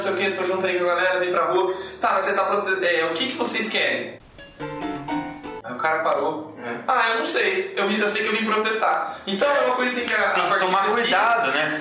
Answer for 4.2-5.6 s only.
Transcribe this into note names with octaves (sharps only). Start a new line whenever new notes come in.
C#5
D3 A#4 C5 A5
F#3 D4 D#4 A4 F5
C#3
E2 C4 D4 D#5 F#5 A#5
B3 G4 A4